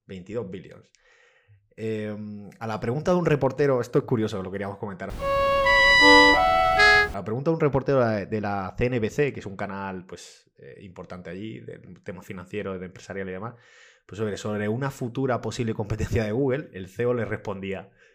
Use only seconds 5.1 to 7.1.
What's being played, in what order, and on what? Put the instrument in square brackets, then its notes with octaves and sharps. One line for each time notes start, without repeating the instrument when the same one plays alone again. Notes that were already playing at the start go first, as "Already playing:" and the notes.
[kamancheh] C#5
[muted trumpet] B5
[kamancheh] D4 B4
E5 F#5
[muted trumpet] G#4